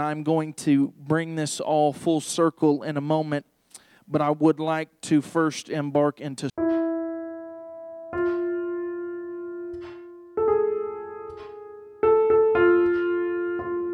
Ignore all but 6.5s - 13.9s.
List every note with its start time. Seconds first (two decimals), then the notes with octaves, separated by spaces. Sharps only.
6.58 E4
8.13 F4
10.37 A4
10.48 G#4
12.03 A4
12.30 A4
12.55 F4
13.59 F4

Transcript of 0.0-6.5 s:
I'm going to bring this all full circle in a moment, but I would like to first embark into